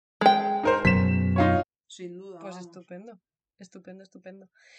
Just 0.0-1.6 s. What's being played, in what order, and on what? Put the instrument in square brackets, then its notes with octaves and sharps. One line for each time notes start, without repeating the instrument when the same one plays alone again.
[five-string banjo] G#3 G5
[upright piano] D#4 A#4 C5
[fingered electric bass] F#2 B2 F#3 [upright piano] B6 E7
[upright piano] D#4 F4 C#5